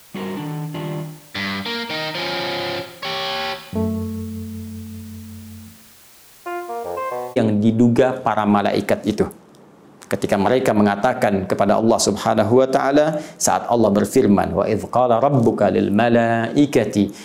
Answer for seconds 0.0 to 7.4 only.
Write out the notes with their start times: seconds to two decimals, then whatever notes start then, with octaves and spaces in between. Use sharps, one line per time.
0.14 G3 F#4 G#4 A#4 C5
0.37 D#3 D4
0.74 D#3 G3 D4 F4
1.35 G2
1.66 A#3
1.90 D#3 D#4
2.15 F3 C#4
3.03 G4 C#5
3.73 F#2 A3
6.46 F4
6.69 A#3
6.85 F2
6.97 C5
7.11 B2